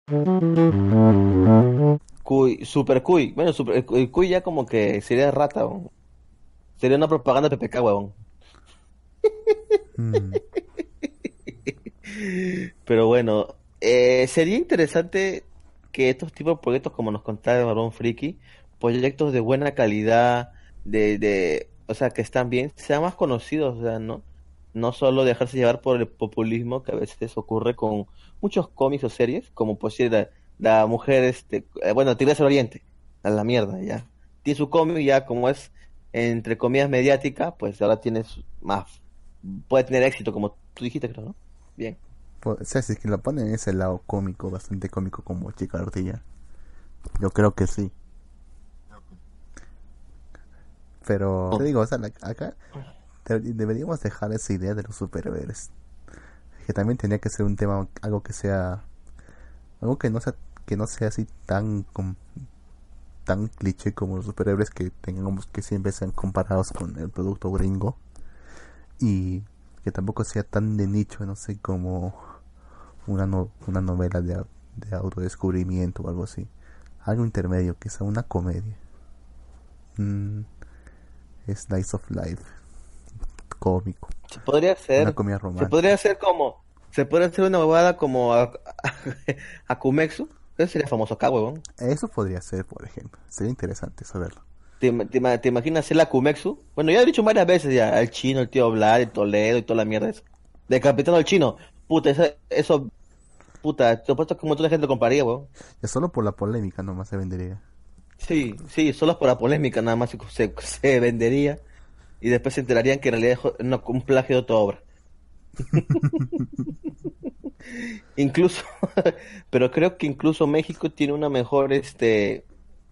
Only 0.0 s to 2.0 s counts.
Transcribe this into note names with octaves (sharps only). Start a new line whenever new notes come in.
D3
F#3
E3
E3
G2
A2
G2
F#2
A2
B2
D3